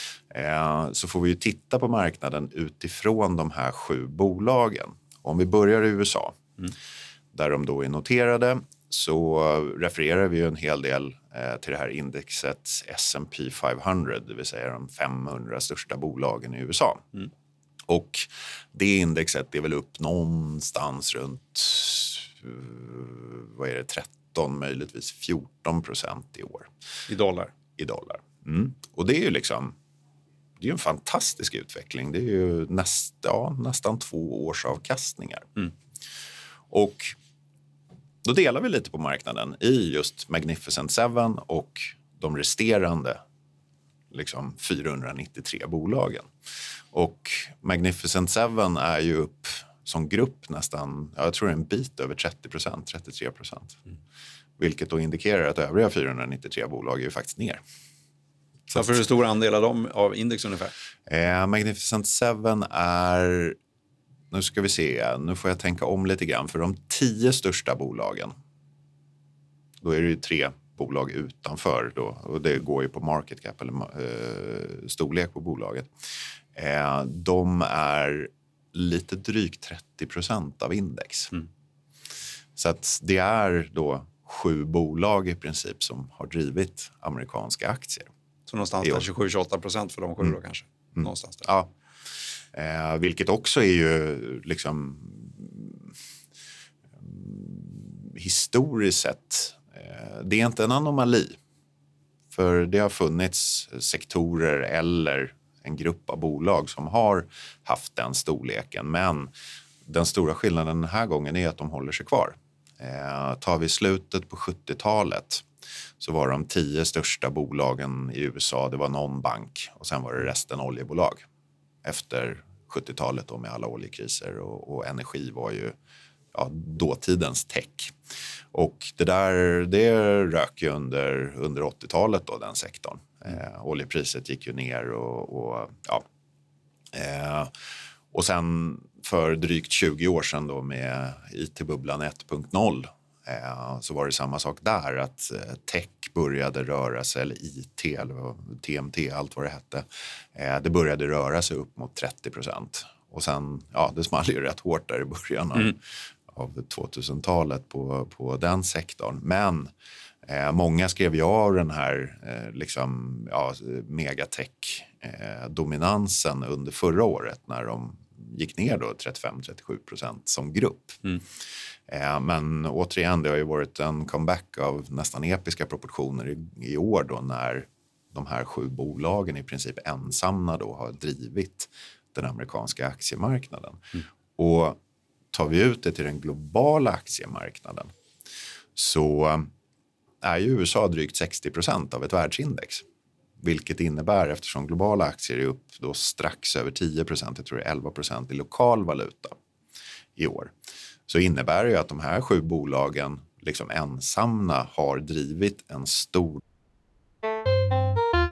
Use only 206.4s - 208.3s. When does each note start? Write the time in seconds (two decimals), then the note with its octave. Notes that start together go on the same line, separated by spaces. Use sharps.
207.23 A3
207.46 G2 C5
207.71 C4
207.96 A#4
208.13 D#2 F4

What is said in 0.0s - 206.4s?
eh, så får vi ju titta på marknaden utifrån de här sju bolagen. Om vi börjar i USA, mm. där de då är noterade, så refererar vi ju en hel del eh, till det här indexet S&P 500, det vill säga de 500 största bolagen i USA. Mm. Och det indexet är väl upp någonstans runt eh, vad är det, 13, möjligtvis 14 procent i år. I dollar? I dollar. Mm. Och det är ju liksom det är en fantastisk utveckling. Det är ju näst, ja, nästan två års avkastningar. Mm. Och då delar vi lite på marknaden i just Magnificent Seven och de resterande liksom 493 bolagen. Och Magnificent Seven är ju upp som grupp nästan, jag tror en bit över 30 procent, 33 procent. Mm. Vilket då indikerar att övriga 493 bolag är ju faktiskt ner. Varför är det stor andel av dem av index ungefär? Eh, Magnificent Seven är, nu ska vi se, nu får jag tänka om lite grann. För de tio största bolagen, då är det ju tre bolag utanför då, och det går ju på market cap eller eh, storlek på bolaget. Eh, de är lite drygt 30 procent av index. Mm. Så att det är då sju bolag i princip som har drivit amerikanska aktier. Så någonstans där 27-28 procent för de sju mm. då kanske? Mm. Någonstans där. Ja. Eh, vilket också är ju liksom historiskt sett, Eh, det är inte en anomali. För det har funnits sektorer eller en grupp av bolag som har haft den storleken. Men den stora skillnaden den här gången är att de håller sig kvar. Eh, tar vi slutet på 70-talet så var de tio största bolagen i USA, det var någon bank och sen var det resten oljebolag. Efter 70-talet då med alla oljekriser och, och energi var ju ja, dåtidens tech. Och det där det rök ju under, under 80-talet då, den sektorn. Eh, oljepriset gick ju ner och, och ja. Eh, och sen för drygt 20 år sedan då med IT-bubblan 1.0 eh, så var det samma sak där att eh, tech började röra sig, eller IT eller TMT, allt vad det hette. Eh, det började röra sig upp mot 30 procent. Och sen, ja det small ju rätt hårt där i början av, mm. Av 2000-talet på, på den sektorn. Men Eh, många skrev ju av den här eh, liksom, ja, megatech-dominansen under förra året när de gick ner då 35-37 procent som grupp. Mm. Eh, men återigen, det har ju varit en comeback av nästan episka proportioner i, i år då när de här sju bolagen i princip ensamma då har drivit den amerikanska aktiemarknaden. Mm. Och tar vi ut det till den globala aktiemarknaden så eh, är ju USA drygt 60 procent av ett världsindex. Vilket innebär, eftersom globala aktier är upp då strax över 10 procent, jag tror det är 11 procent i lokal valuta i år, så innebär det ju att de här sju bolagen liksom ensamma har drivit en stor